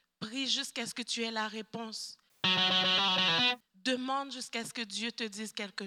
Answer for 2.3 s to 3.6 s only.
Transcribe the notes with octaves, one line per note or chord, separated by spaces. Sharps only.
F#3
F#3
F#3
F#3
G3
F#3
F#3
E3
B3